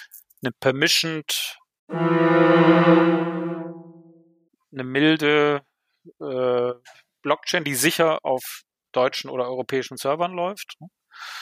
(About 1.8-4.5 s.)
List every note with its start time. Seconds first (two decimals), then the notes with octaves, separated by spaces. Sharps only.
1.93 E3 F3